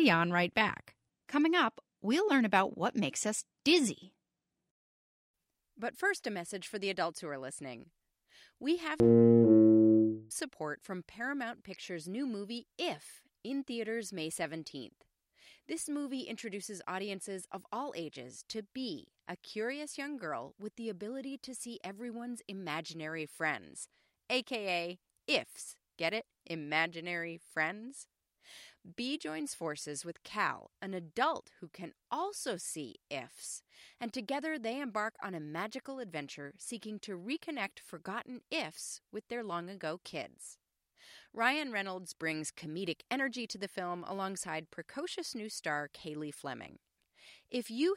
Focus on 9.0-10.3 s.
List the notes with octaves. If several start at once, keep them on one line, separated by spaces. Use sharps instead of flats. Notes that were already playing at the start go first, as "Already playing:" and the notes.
Already playing: A#2
A2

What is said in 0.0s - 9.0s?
yawn right back. Coming up, we'll learn about what makes us dizzy. But first, a message for the adults who are listening. We have